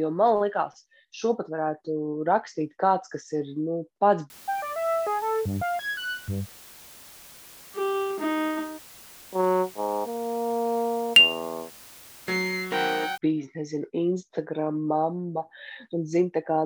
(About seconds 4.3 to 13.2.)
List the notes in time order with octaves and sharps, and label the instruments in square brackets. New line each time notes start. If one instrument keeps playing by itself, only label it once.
[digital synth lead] G5
D5
E5
G#4
A4
G2
F5
G#6
F#6
G2
[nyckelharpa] G4
D#4
[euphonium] F#3
G#2
A#3
[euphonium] E2 [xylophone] F7
[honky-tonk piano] F#3 [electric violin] C7
[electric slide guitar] D#4 A#4 C5 [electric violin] F#5 G5